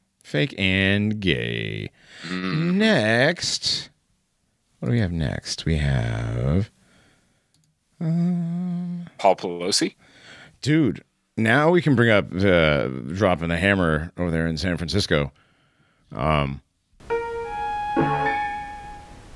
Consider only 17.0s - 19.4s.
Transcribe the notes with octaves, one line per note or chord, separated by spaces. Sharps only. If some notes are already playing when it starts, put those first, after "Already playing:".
A#4
G#5
D2 A3 C#4
A6 C#7